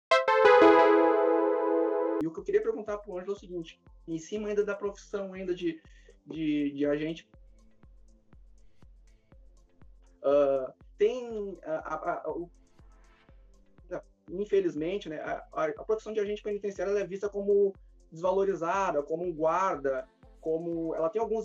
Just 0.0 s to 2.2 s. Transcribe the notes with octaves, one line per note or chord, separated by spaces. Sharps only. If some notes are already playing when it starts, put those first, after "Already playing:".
C5 E5
A4 C5
G#4 B4
E4 G#4
E4 G#4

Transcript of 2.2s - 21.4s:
E o que eu queria perguntar para o Ângelo é o seguinte, em cima ainda da profissão ainda de, de, de agente, uh, tem o, infelizmente, né, a, a, profissão de agente penitenciário é vista como desvalorizada, como um guarda, como ela tem alguns